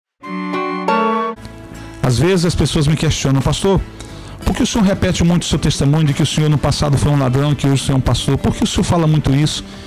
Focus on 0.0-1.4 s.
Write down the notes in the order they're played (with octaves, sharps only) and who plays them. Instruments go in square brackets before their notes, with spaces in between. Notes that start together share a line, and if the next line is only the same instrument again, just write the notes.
[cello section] F#3 D4 [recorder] C6
[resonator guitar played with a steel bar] F#4 G5
[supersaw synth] A3 [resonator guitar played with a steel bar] A#4 C#5 A5 [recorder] C#6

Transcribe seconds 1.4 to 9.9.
Às vezes as pessoas me questionam, pastor, por que o senhor repete muito o seu testemunho de que o senhor no passado foi um ladrão, que hoje o senhor é um pastor? Por que o senhor fala muito isso?